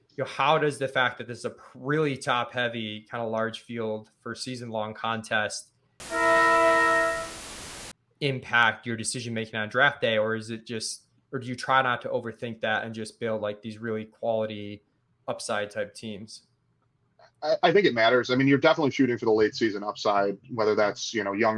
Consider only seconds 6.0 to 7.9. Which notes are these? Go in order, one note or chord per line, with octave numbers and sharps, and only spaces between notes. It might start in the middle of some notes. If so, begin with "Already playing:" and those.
E4 A#4 E5